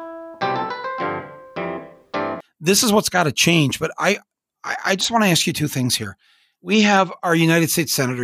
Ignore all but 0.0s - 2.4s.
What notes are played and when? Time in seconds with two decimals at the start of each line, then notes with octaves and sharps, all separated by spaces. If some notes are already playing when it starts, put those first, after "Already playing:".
Already playing: E4
0.41 C2 B2 G3 C4 G4
0.56 A4
0.70 B4
0.84 C5
0.98 G2 D3 F3 C4
1.56 F2 E3 G3
2.14 G2 E3 A3 C4 D5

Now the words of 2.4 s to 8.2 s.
This is what's got to change. But I I, I just want to ask you two things here. We have our United States Senator.